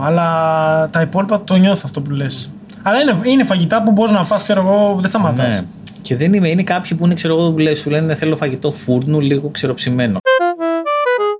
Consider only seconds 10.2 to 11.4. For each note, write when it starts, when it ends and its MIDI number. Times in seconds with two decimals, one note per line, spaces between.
10.27 10.35 72
10.40 10.50 65
10.57 10.80 64
10.86 11.01 74
11.06 11.14 71
11.19 11.32 68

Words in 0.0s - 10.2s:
Αλλά τα υπόλοιπα το νιώθω αυτό που λες. Αλλά είναι, είναι φαγητά που μπορείς να φας, ξέρω εγώ, δεν σταματάς. Ναι. Και δεν είμαι, είναι κάποιοι που είναι, ξέρω εγώ, που λες, σου λένε θέλω φαγητό φούρνου λίγο ξεροψημένο.